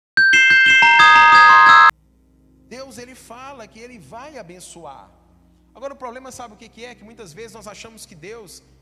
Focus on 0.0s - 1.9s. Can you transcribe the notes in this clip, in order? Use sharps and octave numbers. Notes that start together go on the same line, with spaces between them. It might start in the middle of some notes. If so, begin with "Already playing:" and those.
G6
C7 E7 G7
G6
C7 E7 G7
A#5
D#6 G#6
A#5
D#6 G#6
C6
E6 G#6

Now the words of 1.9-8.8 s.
Deus ele fala que ele vai abençoar. Agora o problema sabe o que é? Que muitas vezes nós achamos que Deus